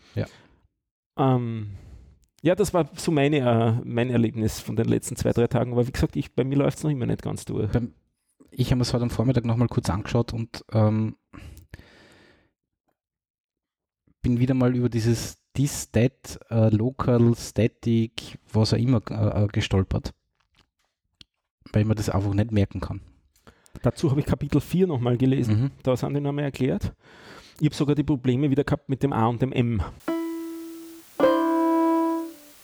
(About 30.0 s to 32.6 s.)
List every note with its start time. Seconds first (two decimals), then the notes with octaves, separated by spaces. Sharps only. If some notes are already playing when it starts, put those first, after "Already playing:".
30.08 E4
31.20 D4 E4 C5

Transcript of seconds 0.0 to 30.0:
Ja. Ähm, ja, das war so meine, äh, mein Erlebnis von den letzten zwei, drei Tagen. Aber wie gesagt, ich, bei mir läuft es noch immer nicht ganz durch. Beim, ich habe mir es heute am Vormittag nochmal kurz angeschaut und ähm, bin wieder mal über dieses this, that, äh, local, static, was auch immer äh, äh, gestolpert. Weil man das einfach nicht merken kann. Dazu habe ich Kapitel 4 nochmal gelesen. Mhm. Da sind die nochmal erklärt. Ich habe sogar die Probleme wieder gehabt mit dem A und dem M.